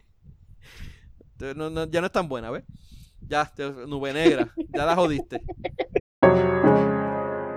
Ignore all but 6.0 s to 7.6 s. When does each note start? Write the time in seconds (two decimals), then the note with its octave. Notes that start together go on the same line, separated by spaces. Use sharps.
6.22 F2 C3 F#3 C#5
6.63 F2 C#3 G#3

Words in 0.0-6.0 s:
ya no es tan buena, ¿ves? Ya, nube negra, ya la jodiste.